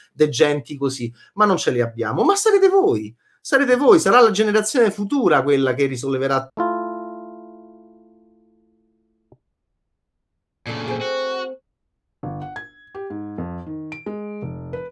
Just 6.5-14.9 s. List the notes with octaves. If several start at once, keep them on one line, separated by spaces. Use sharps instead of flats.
A3 E4 F4
A#2 C#3 A3 D4
C4 G#4
F#4
G1
F#5
G#6
G4
G#2
F2
D#3
D7
G#3
F1
B4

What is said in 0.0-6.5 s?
dei genti così, ma non ce li abbiamo. Ma sarete voi sarete voi, sarà la generazione futura quella che risolleverà